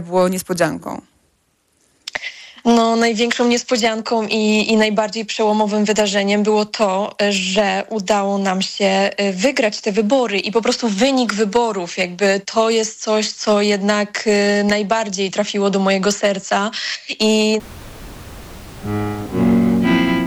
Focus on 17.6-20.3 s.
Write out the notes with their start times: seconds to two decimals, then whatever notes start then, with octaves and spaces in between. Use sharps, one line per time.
18.84 G#2
19.30 F#2 A#2
19.83 F3 C4 E4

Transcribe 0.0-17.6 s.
było niespodzianką? No, największą niespodzianką i, i najbardziej przełomowym wydarzeniem było to, że udało nam się y, wygrać te wybory i po prostu wynik wyborów, jakby to jest coś, co jednak y, najbardziej trafiło do mojego serca. I